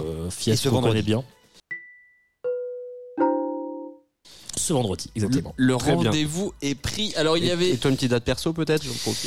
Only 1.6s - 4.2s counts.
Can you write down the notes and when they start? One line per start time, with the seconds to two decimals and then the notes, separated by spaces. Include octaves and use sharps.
1.71 B6
2.44 B4
3.18 D4 E4 F#4 C5 A#5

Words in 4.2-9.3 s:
Ce vendredi, exactement. Le rendez-vous est pris. Alors il y Et- avait. Et toi, une petite date perso peut-être